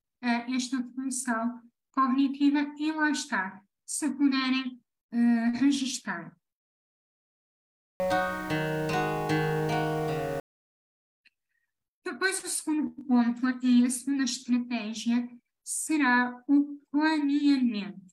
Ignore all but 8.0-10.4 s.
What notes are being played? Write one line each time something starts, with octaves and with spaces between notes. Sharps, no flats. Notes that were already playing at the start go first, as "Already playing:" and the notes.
Already playing: F#3
D#4 F#4
D#3
G#3 F#4
D#3
A#3 F#4
C#3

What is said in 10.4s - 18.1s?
Depois, o segundo ponto e a segunda estratégia será o planeamento.